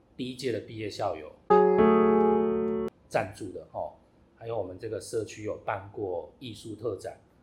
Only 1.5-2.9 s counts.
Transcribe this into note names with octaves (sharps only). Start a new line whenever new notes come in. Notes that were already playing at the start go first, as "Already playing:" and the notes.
Already playing: F#3 G#4
A3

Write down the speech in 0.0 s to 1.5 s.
第一届的毕业校友